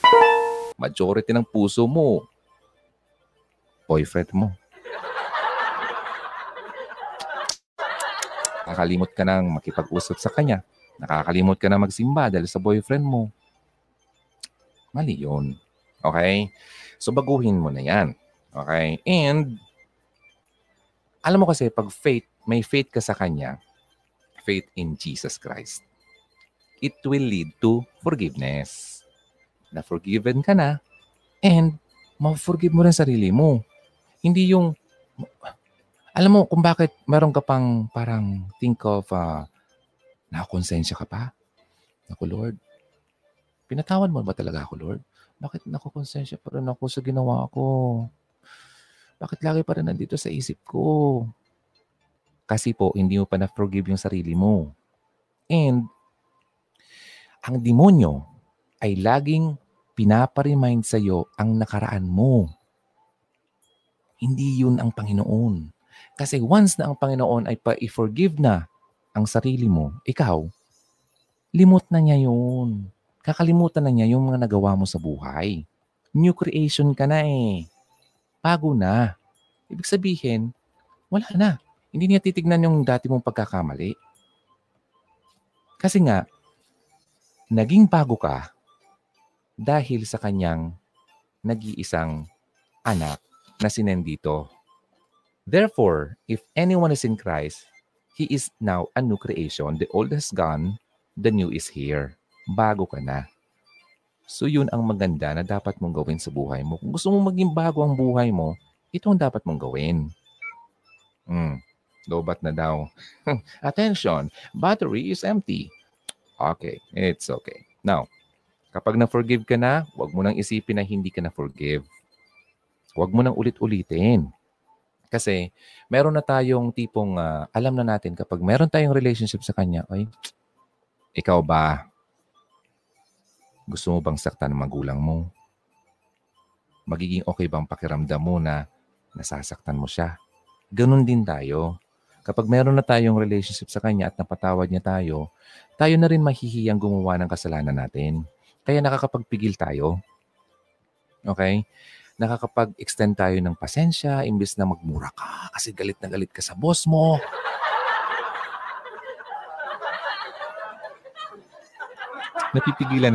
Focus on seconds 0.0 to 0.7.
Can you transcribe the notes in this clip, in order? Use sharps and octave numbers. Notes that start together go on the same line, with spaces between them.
B5
A#4
A5